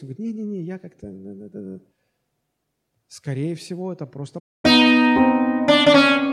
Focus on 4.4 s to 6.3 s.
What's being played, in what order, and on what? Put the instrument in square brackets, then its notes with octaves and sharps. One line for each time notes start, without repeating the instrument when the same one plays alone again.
[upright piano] B3 [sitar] D#4
[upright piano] C4
[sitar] D4
D4
C#4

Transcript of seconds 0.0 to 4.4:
Он говорит, не-не-не, я как-то... Скорее всего, это просто